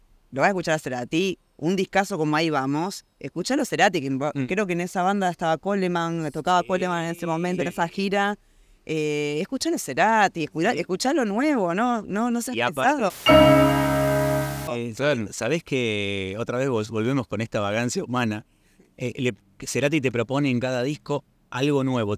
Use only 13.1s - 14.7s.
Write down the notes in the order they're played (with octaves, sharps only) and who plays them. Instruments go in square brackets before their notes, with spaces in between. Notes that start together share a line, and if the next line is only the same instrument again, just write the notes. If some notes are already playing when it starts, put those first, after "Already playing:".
[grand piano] C#2 C#3 D#4 E6 C#7 F7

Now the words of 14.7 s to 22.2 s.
aparte, eh, sabés que otra vez vol- volvemos con esta vagancia humana. Eh, le- Cerati te propone en cada disco algo nuevo.